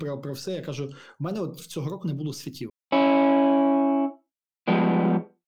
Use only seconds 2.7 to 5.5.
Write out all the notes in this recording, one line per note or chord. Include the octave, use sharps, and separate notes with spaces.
C#4 E4
F3 G3 G#3 B3